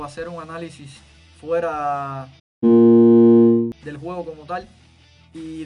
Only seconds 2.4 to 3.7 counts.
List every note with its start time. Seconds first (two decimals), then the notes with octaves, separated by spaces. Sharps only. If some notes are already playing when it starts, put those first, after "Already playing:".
2.63 A#2